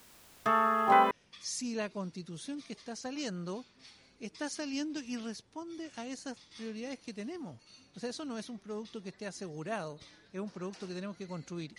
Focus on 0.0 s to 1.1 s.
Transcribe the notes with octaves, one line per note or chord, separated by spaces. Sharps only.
A3 G#4 A4
G3 C4 B4 G5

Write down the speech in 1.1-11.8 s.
si la constitución que está saliendo está saliendo y responde a esas prioridades que tenemos. O sea, eso no es un producto que esté asegurado, es un producto que tenemos que construir.